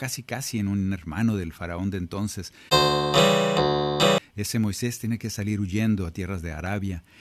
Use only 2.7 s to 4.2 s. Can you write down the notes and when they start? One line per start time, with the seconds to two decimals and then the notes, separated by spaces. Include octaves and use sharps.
2.71 D2 C5
3.14 C#3 E3 G3
3.57 D2
4.00 C#3 E3 G3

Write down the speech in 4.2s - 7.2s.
ese Moisés tiene que salir huyendo a tierras de Arabia,